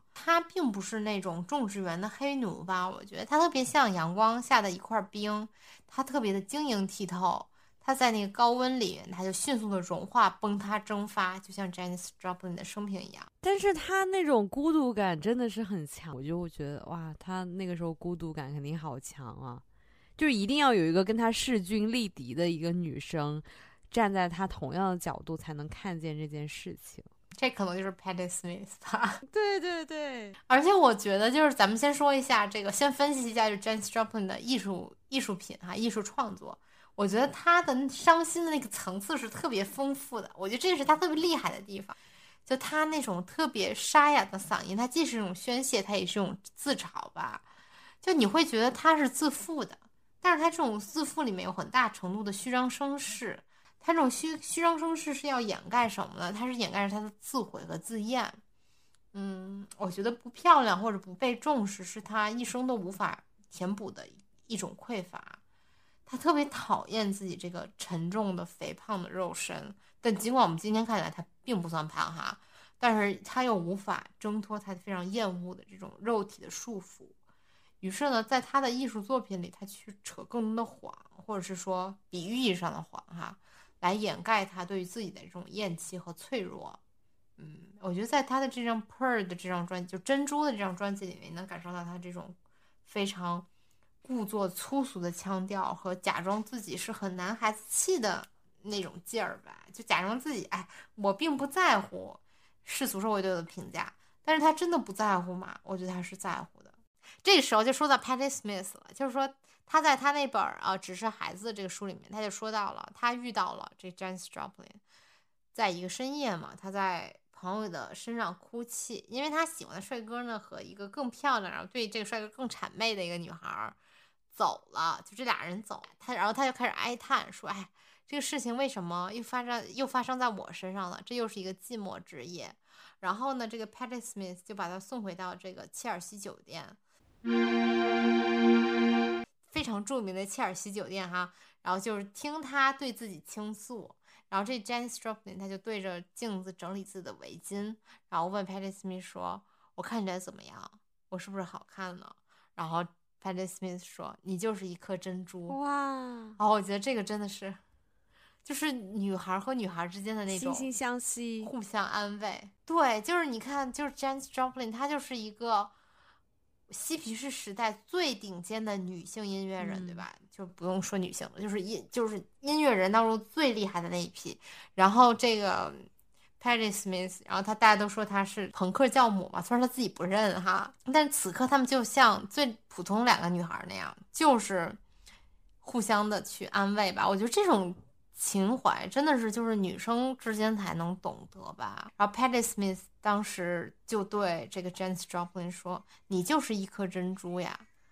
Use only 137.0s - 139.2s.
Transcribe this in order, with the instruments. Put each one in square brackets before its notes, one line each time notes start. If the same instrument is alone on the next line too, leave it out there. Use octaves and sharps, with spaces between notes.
[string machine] A#3 F4 G5